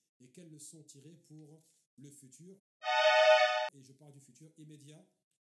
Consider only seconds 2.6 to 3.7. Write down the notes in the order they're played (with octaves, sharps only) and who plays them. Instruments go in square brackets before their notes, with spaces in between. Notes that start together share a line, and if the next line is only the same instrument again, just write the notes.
[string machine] D#5 F#5 A5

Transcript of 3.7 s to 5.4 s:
Et je parle du futur immédiat.